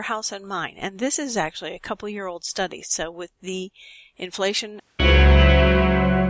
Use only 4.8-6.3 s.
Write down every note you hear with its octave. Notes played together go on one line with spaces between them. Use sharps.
C#2 F#3 E4 C5 E5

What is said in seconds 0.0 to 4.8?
house and mine. And this is actually a couple year old study. So with the inflation